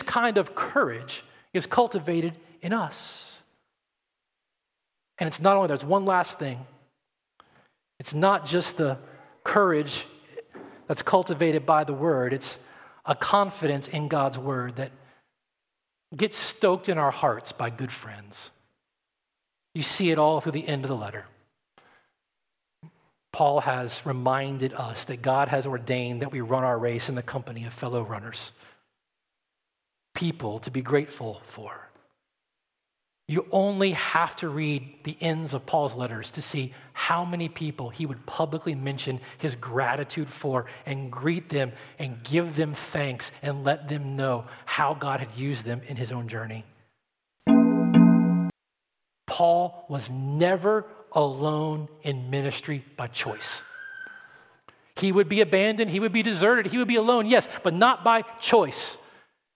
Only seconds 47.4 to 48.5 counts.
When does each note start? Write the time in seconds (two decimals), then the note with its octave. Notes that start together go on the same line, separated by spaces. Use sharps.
47.47 F3 A#3 C#4
47.94 F3 A#3 C#4